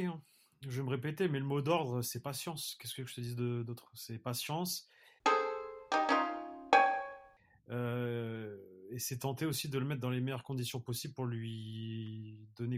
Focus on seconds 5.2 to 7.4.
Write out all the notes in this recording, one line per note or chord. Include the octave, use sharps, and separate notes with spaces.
G#4 A4 C5
D#4 G4
C#4 D#4 F4
C#5 G5 G#5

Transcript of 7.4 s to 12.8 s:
Euh, et c'est tenter aussi de le mettre dans les meilleures conditions possibles pour lui donner